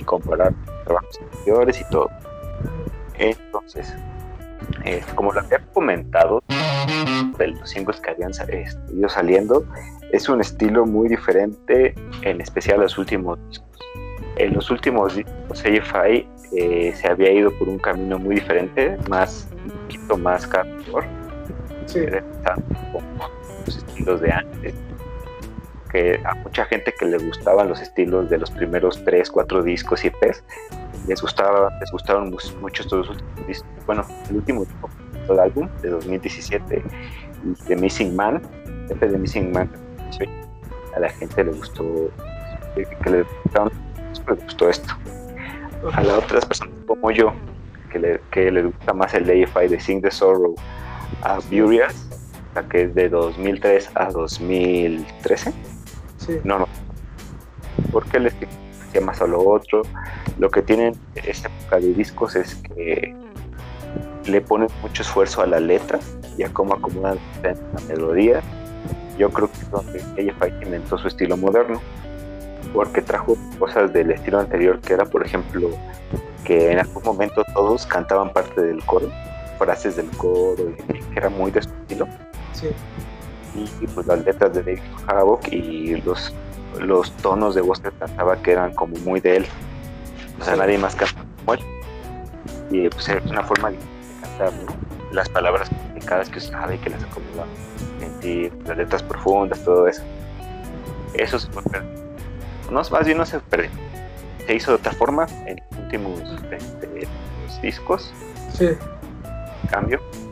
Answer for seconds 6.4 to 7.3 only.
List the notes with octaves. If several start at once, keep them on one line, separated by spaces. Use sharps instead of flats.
C#3
D#3
C#3
D#3
C3